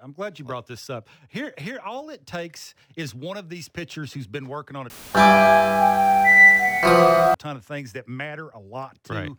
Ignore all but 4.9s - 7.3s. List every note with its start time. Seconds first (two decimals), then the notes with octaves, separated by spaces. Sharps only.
5.15 G2 E4 G#5 D6
5.80 G5
6.25 B6
6.60 F#5
6.83 E3 F3 D#6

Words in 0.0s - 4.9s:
I'm glad you brought this up. Here, here, all it takes is one of these pitchers who's been working on a